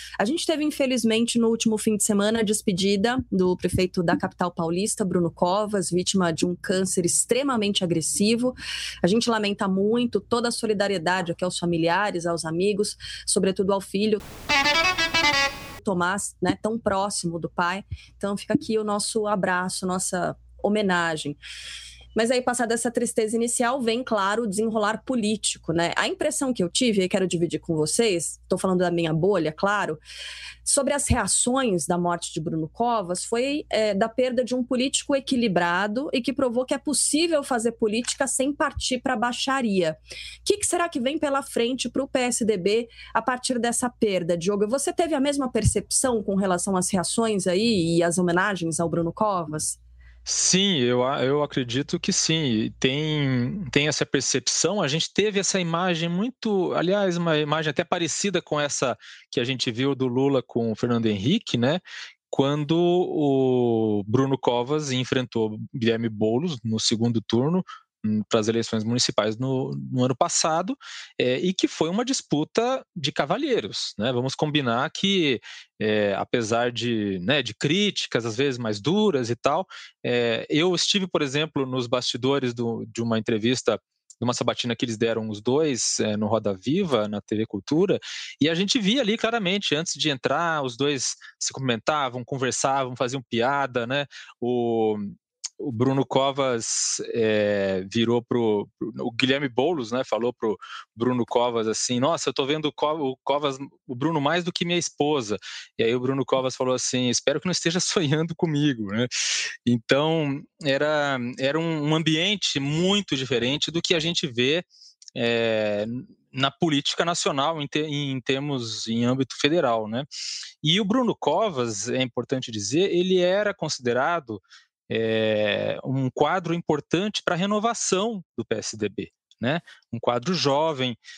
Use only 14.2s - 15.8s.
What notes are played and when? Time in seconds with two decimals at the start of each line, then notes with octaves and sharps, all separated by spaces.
14.51 D4
14.56 C#4
14.65 D4
14.75 E4
14.85 F#4
14.99 E4
15.15 E4
15.24 D4
15.33 C#4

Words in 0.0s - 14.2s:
A gente teve, infelizmente, no último fim de semana, a despedida do prefeito da capital paulista, Bruno Covas, vítima de um câncer extremamente agressivo. A gente lamenta muito toda a solidariedade aqui aos familiares, aos amigos, sobretudo ao filho